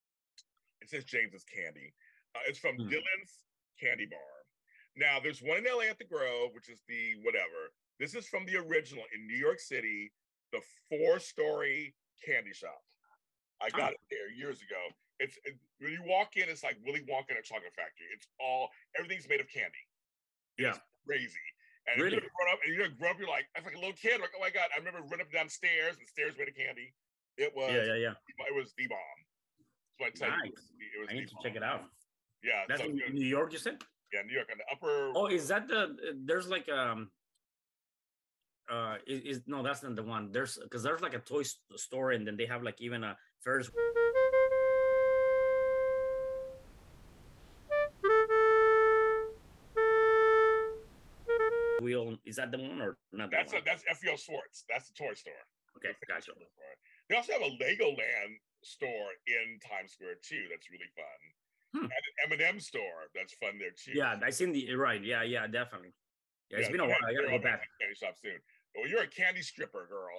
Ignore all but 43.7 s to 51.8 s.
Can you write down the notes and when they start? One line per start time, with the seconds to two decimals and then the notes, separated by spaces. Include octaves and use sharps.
43.76 A#4
43.95 A#4
44.14 C5
44.32 C5
44.51 C5
47.71 D5
48.04 G4
48.09 A4
48.27 A4
49.77 A4
51.29 A#4
51.39 A4
51.50 A#4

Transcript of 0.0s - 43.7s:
it says James's Candy. Uh, it's from Hmm. Dylan's Candy Bar. Now, there's one in LA at the Grove, which is the whatever. This is from the original in New York City, the four-story candy shop. I got Oh. it there years ago. It's it, when you walk in, it's like Willy Wonka in a chocolate factory. It's all everything's made of candy. Yeah. Crazy. And Really? you're grown up and you're grown up, you're like, I was like a little kid, like, oh my god, I remember running up and down stairs and stairs made of candy. It was Yeah, yeah, yeah. it was the bomb. So I tell you, it was, Nice. it was I need to bomb. check it out. Yeah, That's so in. New York, you said? yeah, New York on the upper. Oh, is that the? There's like um. Uh, is, is no, that's not the one. There's because there's like a toy store, and then they have like even a Ferris